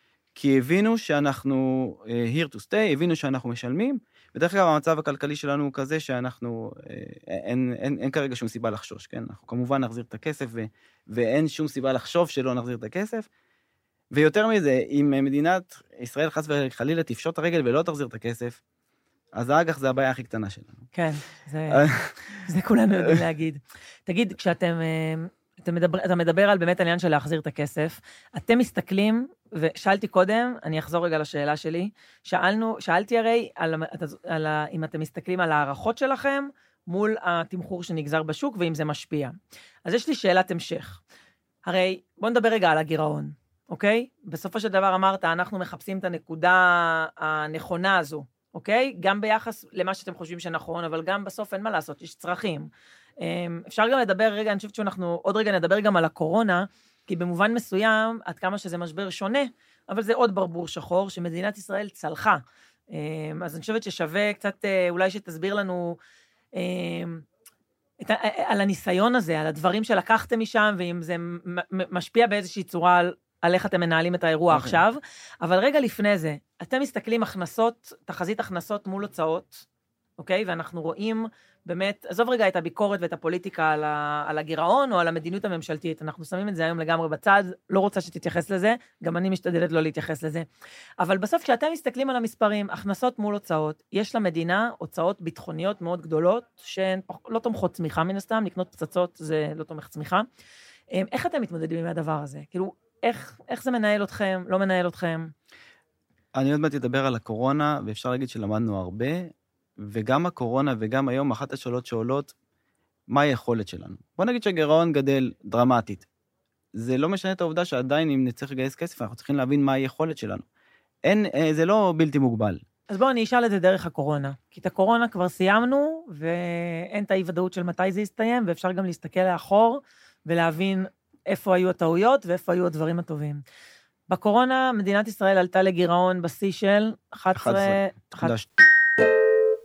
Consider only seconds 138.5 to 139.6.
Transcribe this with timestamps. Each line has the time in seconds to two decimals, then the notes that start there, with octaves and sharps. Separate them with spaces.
138.58 G6 A#6
138.98 A4 C5 D#5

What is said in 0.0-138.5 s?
כי הבינו שאנחנו אה, here to stay, הבינו שאנחנו משלמים, ודרך אגב המצב הכלכלי שלנו הוא כזה שאנחנו, אה, אין, אין, אין כרגע שום סיבה לחשוש, כן? אנחנו כמובן נחזיר את הכסף, ו, ואין שום סיבה לחשוב שלא נחזיר את הכסף. ויותר מזה, אם מדינת ישראל חס וחלילה תפשוט את הרגל ולא תחזיר את הכסף, אז האג"ח זה הבעיה הכי קטנה שלנו. כן, זה, זה כולנו יודעים להגיד. תגיד, כשאתם אה, אתה מדבר, אתה מדבר על באמת העניין של להחזיר את הכסף, אתם מסתכלים, ושאלתי קודם, אני אחזור רגע לשאלה שלי, שאלנו, שאלתי הרי על, על, על, אם אתם מסתכלים על ההערכות שלכם מול התמחור שנגזר בשוק ואם זה משפיע. אז יש לי שאלת המשך. הרי בואו נדבר רגע על הגירעון. אוקיי? בסופו של דבר אמרת, אנחנו מחפשים את הנקודה הנכונה הזו, אוקיי? גם ביחס למה שאתם חושבים שנכון, אבל גם בסוף אין מה לעשות, יש צרכים. אמ, אפשר גם לדבר רגע, אני חושבת שאנחנו עוד רגע נדבר גם על הקורונה, כי במובן מסוים, עד כמה שזה משבר שונה, אבל זה עוד ברבור שחור שמדינת ישראל צלחה. אמ, אז אני חושבת ששווה קצת, אה, אולי שתסביר לנו אמ, את, על הניסיון הזה, על הדברים שלקחתם משם, ואם זה משפיע באיזושהי צורה על, על איך אתם מנהלים את האירוע okay. אוקיי. עכשיו. אבל רגע לפני זה, אתם מסתכלים הכנסות, תחזית הכנסות מול הוצאות, אוקיי? ואנחנו רואים באמת, עזוב רגע את הביקורת ואת הפוליטיקה על, ה, על הגירעון או על המדיניות הממשלתית, אנחנו שמים את זה היום לגמרי בצד, לא רוצה שתתייחס לזה, גם אני משתדלת לא להתייחס לזה. אבל בסוף כשאתם מסתכלים על המספרים, הכנסות מול הוצאות, יש למדינה הוצאות ביטחוניות מאוד גדולות, שהן לא תומכות צמיחה מן הסתם, לקנות פצצות זה לא תומך צמיחה. אמ, איך אתם מתמודדים עם הדבר הזה? כאילו, איך, איך זה מנהל אתכם, לא מנהל אתכם? אני עוד מעט אדבר על הקורונה, ואפשר להגיד שלמדנו הרבה. וגם הקורונה וגם היום אחת השאלות שעולות, מה היכולת שלנו? בוא נגיד שהגירעון גדל דרמטית. זה לא משנה את העובדה שעדיין אם נצטרך לגייס כסף, אנחנו צריכים להבין מה היכולת שלנו. אין, אה, זה לא בלתי מוגבל. אז בואו אני אשאל את זה דרך הקורונה. כי את הקורונה כבר סיימנו, ואין את האי ודאות של מתי זה יסתיים, ואפשר גם להסתכל לאחור ולהבין איפה היו הטעויות ואיפה היו הדברים הטובים. בקורונה מדינת ישראל עלתה לגירעון בשיא של 11.2